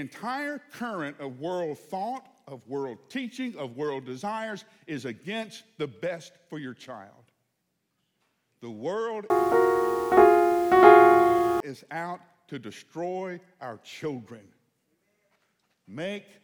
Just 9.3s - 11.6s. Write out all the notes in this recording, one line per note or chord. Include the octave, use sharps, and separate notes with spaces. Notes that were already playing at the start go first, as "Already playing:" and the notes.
Already playing: F4 F#4 G#4
F#4 A#4
F#4
F4 G#4
F#4
F4 G#4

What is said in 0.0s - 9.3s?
entire current of world thought, of world teaching, of world desires is against the best for your child. The world